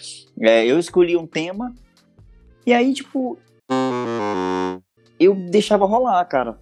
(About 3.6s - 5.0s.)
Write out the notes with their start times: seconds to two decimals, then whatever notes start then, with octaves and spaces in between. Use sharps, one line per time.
3.70 C3
3.91 B2
4.05 A#2
4.19 G#2
4.34 F#2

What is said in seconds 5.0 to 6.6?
eu deixava rolar, cara.